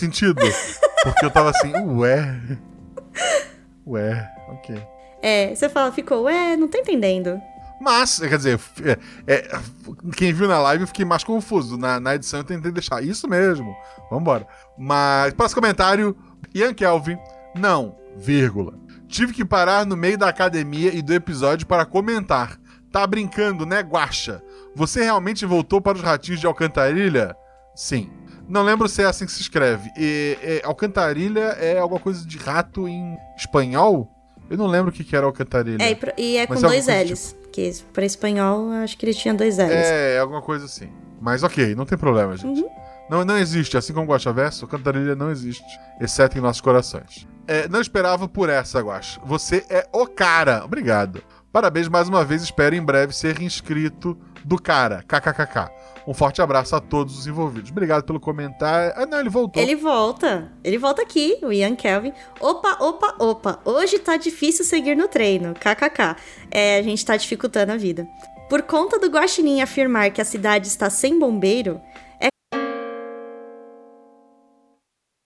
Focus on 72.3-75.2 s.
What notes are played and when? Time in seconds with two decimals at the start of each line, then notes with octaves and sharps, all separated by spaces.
72.52 A#3 C4 C#4